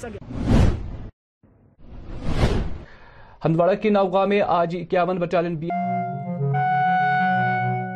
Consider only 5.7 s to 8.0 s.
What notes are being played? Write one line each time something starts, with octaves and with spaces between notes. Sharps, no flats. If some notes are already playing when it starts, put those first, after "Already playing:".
Already playing: F#3 F5
B2
F3
C#3
F3
C#3
F3 F#5
C#3
F3
C#3
F#3
B2
F#3
B2
F#3